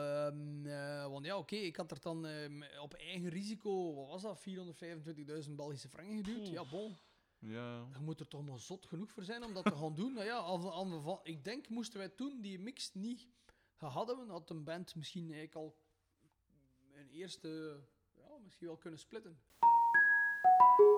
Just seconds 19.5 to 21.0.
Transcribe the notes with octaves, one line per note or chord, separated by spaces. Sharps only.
A#5
G#6
F#5
B5
G#4